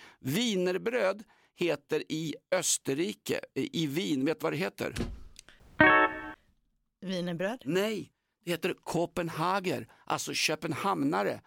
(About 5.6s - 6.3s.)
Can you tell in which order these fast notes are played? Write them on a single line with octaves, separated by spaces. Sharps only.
D#4 F#4 C#5 A4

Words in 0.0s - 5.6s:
Wienerbröd heter i Österrike, i Wien, vet du vad det heter?